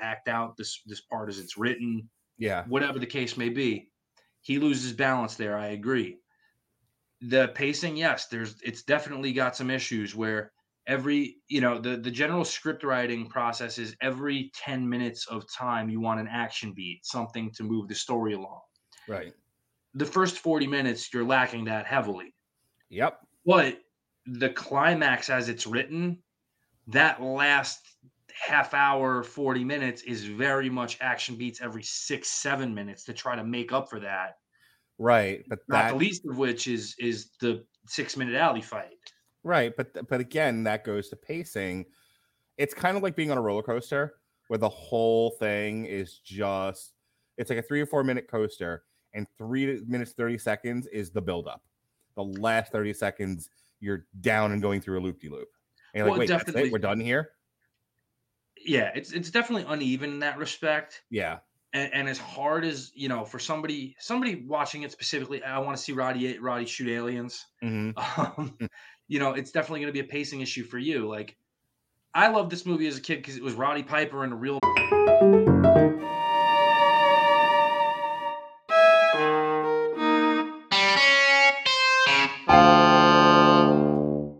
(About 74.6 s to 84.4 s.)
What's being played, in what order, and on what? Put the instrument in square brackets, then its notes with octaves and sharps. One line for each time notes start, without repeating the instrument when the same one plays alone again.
[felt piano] B5
D#7
G#4
E5
G3
A4
F#1
E5
D#3
[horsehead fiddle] D5 A#5
[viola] E5 G#5
D#3
A#4
A#3 D#4
[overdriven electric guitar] G3
C#4
C5
C#3
[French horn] D2 [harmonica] F3 [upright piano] F5 G5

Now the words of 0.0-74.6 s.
act out this this part as it's written, Yeah, whatever the case may be. He loses balance there. I agree. The pacing, yes, there's it's definitely got some issues where every you know the the general script writing process is every 10 minutes of time you want an action beat something to move the story along right. the first 40 minutes you're lacking that heavily Yep. but the climax as it's written that last half hour 40 minutes is very much action beats every six seven minutes to try to make up for that Right. But not that the least of which is is the six minute alley fight right, but but again, that goes to pacing. It's kind of like being on a roller coaster where the whole thing is just it's like a three or four minute coaster, and three minutes thirty seconds is the build up. The last thirty seconds, you're down and going through a loop de loop. And Well, like, wait, it? We're done here? yeah it's it's definitely uneven in that respect Yeah. and, and as hard as you know for somebody somebody watching it specifically i want to see roddy roddy shoot aliens hmm um, you know it's definitely going to be a pacing issue for you like i loved this movie as a kid because it was roddy piper in a real